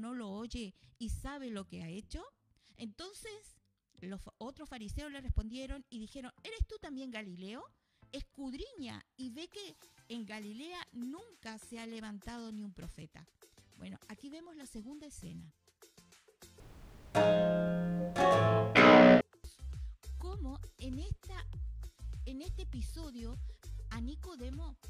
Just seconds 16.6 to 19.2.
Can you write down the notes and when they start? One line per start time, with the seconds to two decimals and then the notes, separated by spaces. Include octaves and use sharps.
17.15 F3 G#3 D#4
18.16 F3 C#4 F#4
18.31 F2 A2 E3
18.76 B1 D#3 C4 G#4